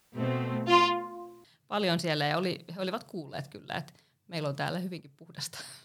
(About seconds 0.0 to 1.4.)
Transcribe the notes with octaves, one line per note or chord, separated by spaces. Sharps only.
B2 A3 C4
F4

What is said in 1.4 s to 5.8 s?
paljon siellä ja oli, he olivat kuulleet kyllä, että meillä on täällä hyvinkin puhdasta.